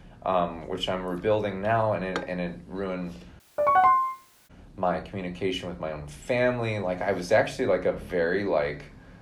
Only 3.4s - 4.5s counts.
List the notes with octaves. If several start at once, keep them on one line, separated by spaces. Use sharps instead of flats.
D5
C#6
F#5
C6